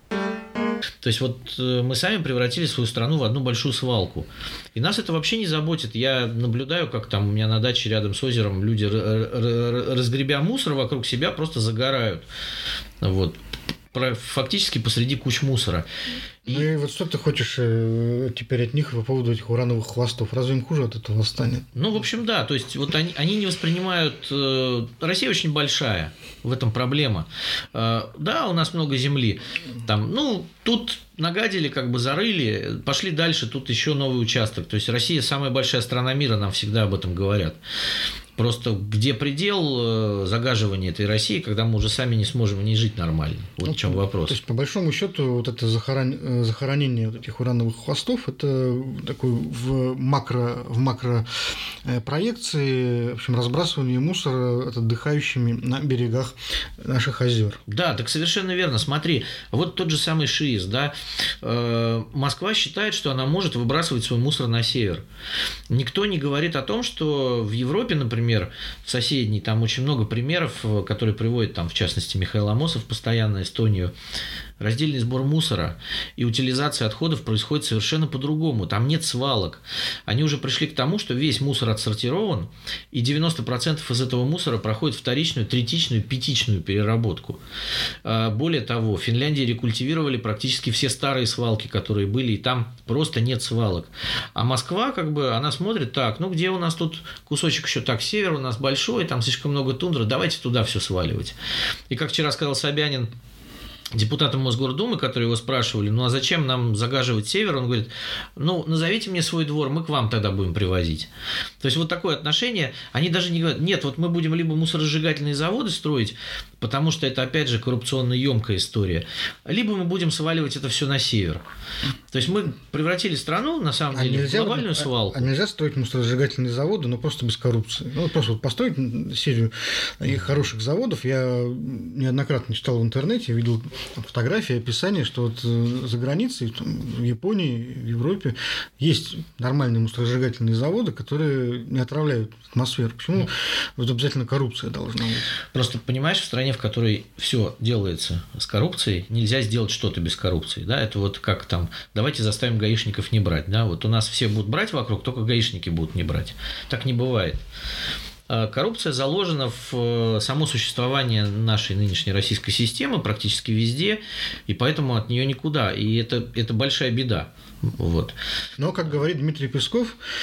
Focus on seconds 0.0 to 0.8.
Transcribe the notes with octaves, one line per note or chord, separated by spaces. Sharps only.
G3 A3
G#3 A#3